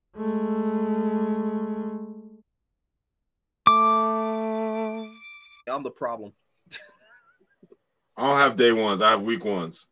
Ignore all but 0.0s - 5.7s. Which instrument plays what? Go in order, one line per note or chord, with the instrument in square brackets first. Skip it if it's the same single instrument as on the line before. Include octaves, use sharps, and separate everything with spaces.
[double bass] G#3 A3
[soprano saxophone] A3 [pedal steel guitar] D6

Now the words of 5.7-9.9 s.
I'm the problem. I don't have day ones. I have week ones.